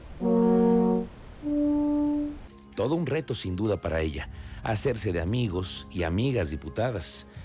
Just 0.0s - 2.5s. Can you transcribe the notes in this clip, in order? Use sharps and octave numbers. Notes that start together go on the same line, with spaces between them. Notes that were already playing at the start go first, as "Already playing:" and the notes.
F#3 A#3
D4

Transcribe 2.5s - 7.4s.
todo un reto sin duda para ella, hacerse de amigos y amigas diputadas,